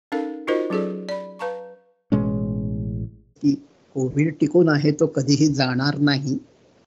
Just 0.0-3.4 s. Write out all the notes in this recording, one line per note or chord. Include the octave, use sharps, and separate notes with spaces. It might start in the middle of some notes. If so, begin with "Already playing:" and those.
C#4 D#4 A4 A#4 F5
D#4 F4 F#4 A#4 C5 D#5
F#3 C#4 F4 G#4 A4 D5
D5 B5
B4 F5 A5 A#5 C#6
A1 B2 G#3 C#4